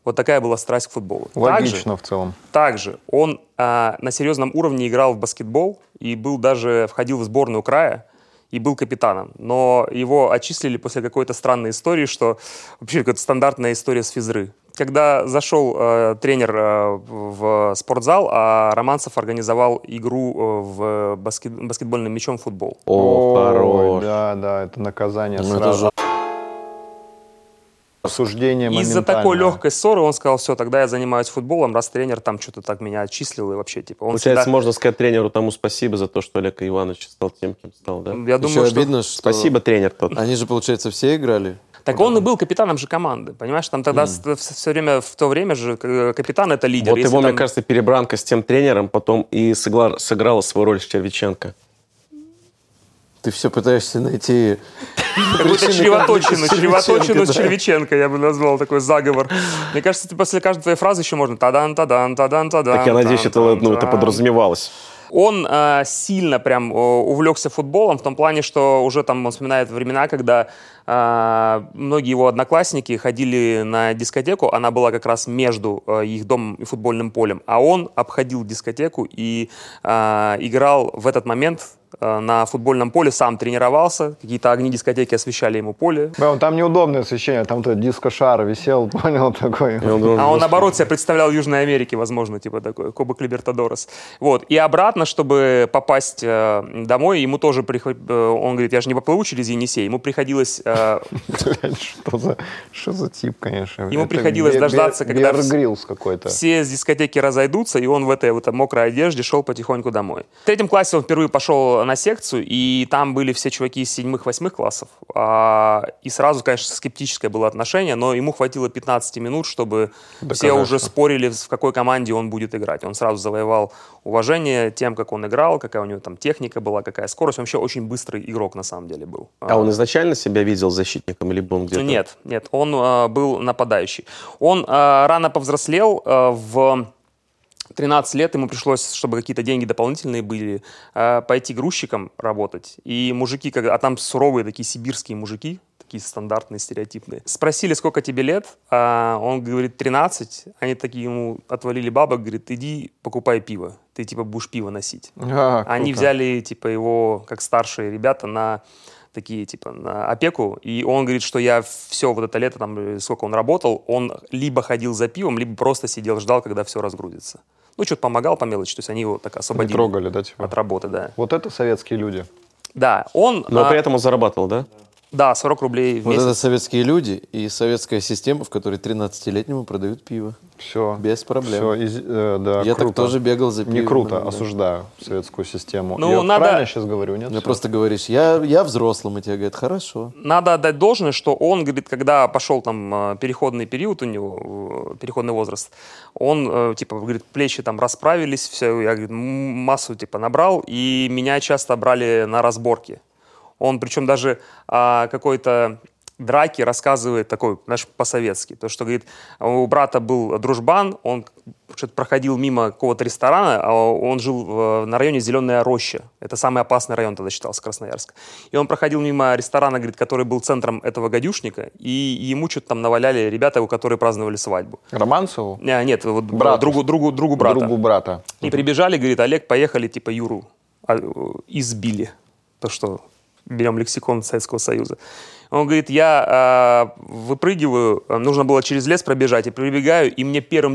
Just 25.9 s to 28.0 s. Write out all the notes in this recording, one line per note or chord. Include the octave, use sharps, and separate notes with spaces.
G3 A3 F4 G#4